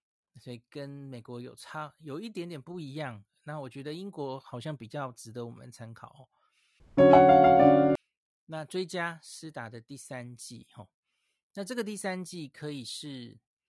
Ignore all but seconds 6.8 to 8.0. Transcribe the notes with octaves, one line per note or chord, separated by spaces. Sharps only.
D3 F#3 C#4 C#5
F#5
F5
F5
D3 F#3 C#4 D5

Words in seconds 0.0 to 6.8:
所以跟美国有差有一点点不一样。那我觉得英国好像比较值得我们参考哦。